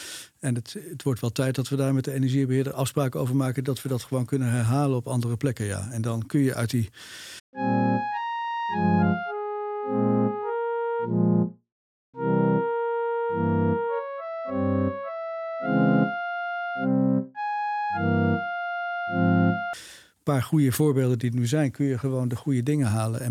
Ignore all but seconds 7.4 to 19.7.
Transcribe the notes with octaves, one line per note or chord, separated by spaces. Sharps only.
A#2 G3 C4 G#5
A#5
G2 F3 G#3 G#5
F5
G#4
A#2 G#3 C4
A#4
A#2 F3 G#3
C3 E3 G3 A#4
G2 E3 A#3
C#5
E5
G2 G3 C4 C#5
E5
C#3 E3 G#3 C4 F5
C3 G3 C4
G#5
G2 E3 A#3 F5
G#2 F3 C4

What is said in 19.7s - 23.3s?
paar goede voorbeelden die er nu zijn, kun je gewoon de goede dingen halen en